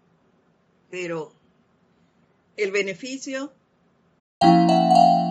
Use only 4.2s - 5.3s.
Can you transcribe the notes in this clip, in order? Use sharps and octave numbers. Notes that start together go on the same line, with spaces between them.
F3 A#3 C#4 E4 F5 G5
E5 F#5
F#5
F5 G5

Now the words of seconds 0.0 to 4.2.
Pero el beneficio